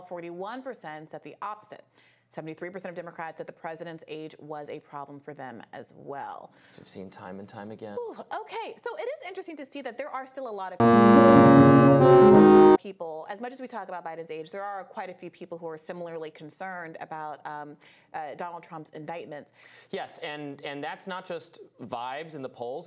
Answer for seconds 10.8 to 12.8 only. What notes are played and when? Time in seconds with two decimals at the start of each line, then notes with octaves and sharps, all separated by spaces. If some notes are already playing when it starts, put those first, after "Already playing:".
Already playing: A#2 A#3
10.93 G#3
11.14 C#4
11.35 C#3
11.56 C#3
11.78 C#4
11.99 C3 C4 F#4
12.21 G#3
12.32 D#3 D#4
12.43 F#4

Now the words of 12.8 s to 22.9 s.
people, as much as we talk about Biden's age, there are quite a few people who are similarly concerned about um, uh, Donald Trump's indictments. Yes, and, and that's not just vibes in the polls.